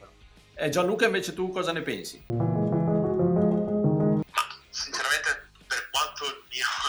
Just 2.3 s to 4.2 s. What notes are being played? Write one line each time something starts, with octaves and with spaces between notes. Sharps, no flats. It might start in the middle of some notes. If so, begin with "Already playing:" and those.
Already playing: A#2
E3
G#3
E3
G#3
F#4
F3
G#3
G#3
G#3
D#3
G#3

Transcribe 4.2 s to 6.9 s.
Ma sinceramente, per quanto il mio,